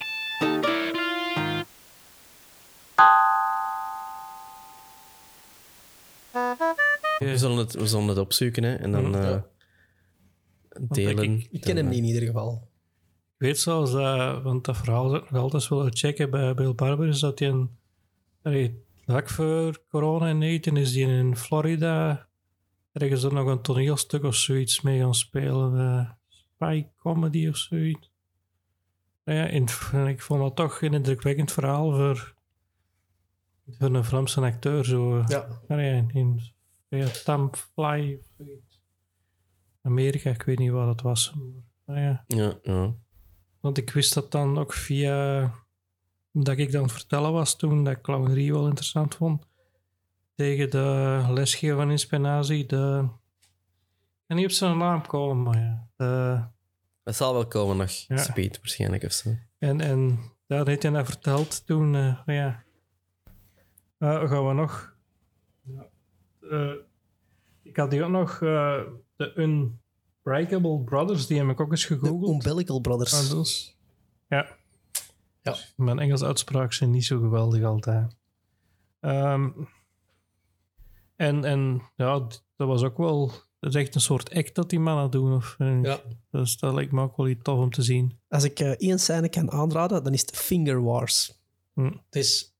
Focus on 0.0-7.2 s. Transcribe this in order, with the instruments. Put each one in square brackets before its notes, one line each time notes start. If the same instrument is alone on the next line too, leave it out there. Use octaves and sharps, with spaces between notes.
[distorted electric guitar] A5
[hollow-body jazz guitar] D#2 D#4 A4
[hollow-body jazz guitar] E4 D5 [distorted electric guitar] A#4 C#5
[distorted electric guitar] F4 F5
[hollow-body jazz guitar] G#2 D#3
[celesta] G5 A5 C6 D#6 F#6 G#6
[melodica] B3
E4
D5
D#5